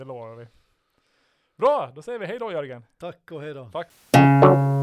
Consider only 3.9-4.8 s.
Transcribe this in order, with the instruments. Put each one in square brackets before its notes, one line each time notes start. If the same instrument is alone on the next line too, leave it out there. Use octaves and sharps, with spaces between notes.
[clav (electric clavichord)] F2 [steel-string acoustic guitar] C#3
[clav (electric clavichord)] D3 F#3